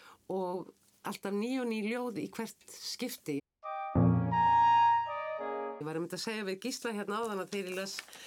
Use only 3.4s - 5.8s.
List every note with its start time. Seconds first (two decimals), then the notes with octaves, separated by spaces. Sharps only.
3.63 D#5 G5 D6
3.95 F2 A#2 A#3 C#4
4.31 G#5 A#5
5.08 D5 D#5
5.39 A#3 C#4 G#4